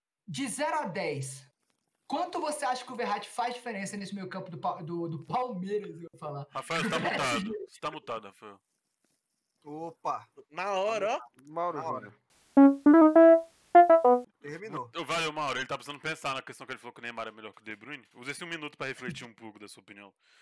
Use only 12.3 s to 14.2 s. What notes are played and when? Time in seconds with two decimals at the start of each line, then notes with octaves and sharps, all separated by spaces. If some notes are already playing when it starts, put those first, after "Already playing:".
12.57 C#4
12.86 D4
12.94 E4
13.01 D#4
13.15 E4
13.75 F4
13.89 E4
14.04 B3